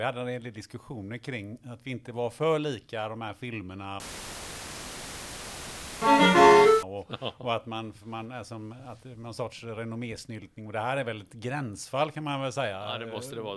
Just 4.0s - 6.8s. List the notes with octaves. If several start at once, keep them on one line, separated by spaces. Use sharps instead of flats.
A3 C#4
F#3 D4 A#4
C#3 F#3 A3 F4
A4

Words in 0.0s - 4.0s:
Vi hade en del diskussioner kring att vi inte var för lika de här filmerna